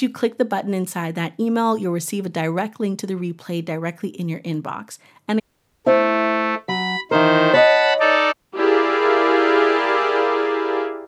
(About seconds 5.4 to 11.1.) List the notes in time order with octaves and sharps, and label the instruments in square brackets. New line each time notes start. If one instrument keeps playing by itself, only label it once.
[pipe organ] A3 [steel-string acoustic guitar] E4 C5 E5
[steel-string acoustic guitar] F#3 [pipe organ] B5
[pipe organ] D#3 C5 [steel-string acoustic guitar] E3 D#4 A#4
[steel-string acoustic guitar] C#5 D#5 [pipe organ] F#5 A5 B5
[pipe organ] D#4 A4 D5
[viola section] E4 G4 G#4 A#4 D5 F5